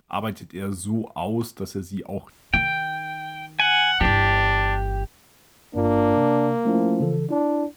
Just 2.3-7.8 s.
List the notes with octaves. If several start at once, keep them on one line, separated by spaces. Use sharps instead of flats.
D#3 D#4 G5
F#5 G#5
G1 E3 D4 G4
G1 G2 A#3 D4 F4
C3
F3 A3 C#4 E4
C#3 E3 A4
D4 E4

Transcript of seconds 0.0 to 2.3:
arbeitet er so aus, dass er sie auch